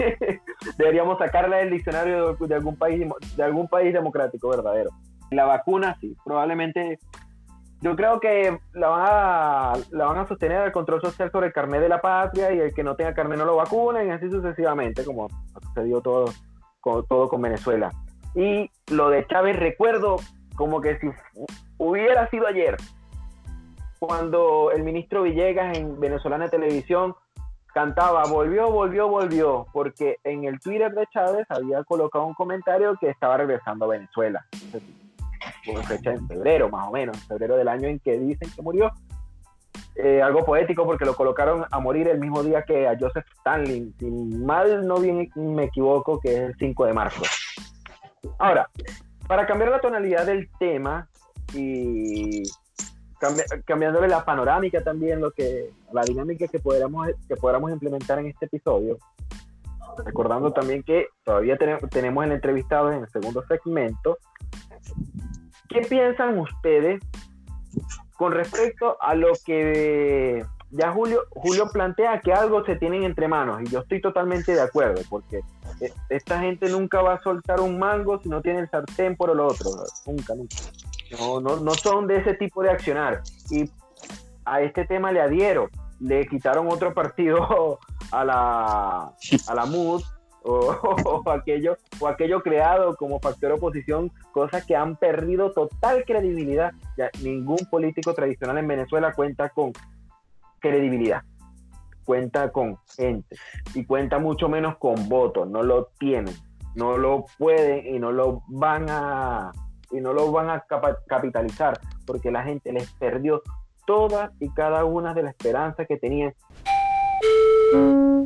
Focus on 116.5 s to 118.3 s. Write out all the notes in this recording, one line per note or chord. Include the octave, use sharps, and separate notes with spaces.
G5
A4
C#4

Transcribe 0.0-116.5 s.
Deberíamos sacarla del diccionario de algún país, de algún país democrático verdadero. La vacuna, sí, probablemente. Yo creo que la van, a, la van a sostener el control social sobre el carnet de la patria y el que no tenga carnet no lo vacunen y así sucesivamente, como ha sucedido todo con, todo con Venezuela. Y lo de Chávez, recuerdo como que si hubiera sido ayer, cuando el ministro Villegas en Venezolana Televisión cantaba volvió, volvió, volvió, porque en el Twitter de Chávez había colocado un comentario que estaba regresando a Venezuela por fecha en febrero, más o menos, en febrero del año en que dicen que murió. Eh, algo poético porque lo colocaron a morir el mismo día que a Joseph Stanley, si mal no bien me equivoco, que es el 5 de marzo. Ahora, para cambiar la tonalidad del tema y cambiándole la panorámica también, lo que, la dinámica que podamos, que podamos implementar en este episodio, recordando también que todavía tenemos, tenemos el entrevistado en el segundo segmento ¿Qué piensan ustedes con respecto a lo que ya Julio, Julio plantea que algo se tienen entre manos y yo estoy totalmente de acuerdo porque e, esta gente nunca va a soltar un mango si no tiene el sartén por el otro, nunca, nunca. No, no, no son de ese tipo de accionar. Y a este tema le adhiero, le quitaron otro partido a la, a la MUD o, aquello, o aquello creado como factor oposición, cosas que han perdido total credibilidad. Ningún político tradicional en Venezuela cuenta con credibilidad, cuenta con gente. Y cuenta mucho menos con votos, no lo tienen, no lo pueden y no lo van a y no lo van a capitalizar porque la gente les perdió todas y cada una de las esperanzas que tenían.